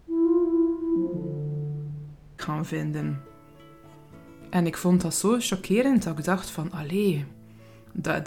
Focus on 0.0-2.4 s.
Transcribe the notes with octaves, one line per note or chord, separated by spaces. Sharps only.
E4
F4
E4
E4
F3
D3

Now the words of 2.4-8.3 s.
gaan vinden. En ik vond dat zo chockerend dat ik dacht van, allee, dat,